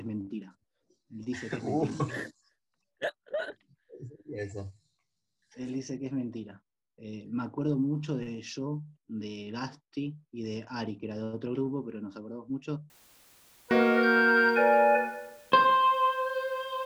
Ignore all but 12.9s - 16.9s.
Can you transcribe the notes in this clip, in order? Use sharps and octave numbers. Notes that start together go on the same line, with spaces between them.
A#3 F#4 A#4 B4 D#5
G6
B4 D5 G#5
C5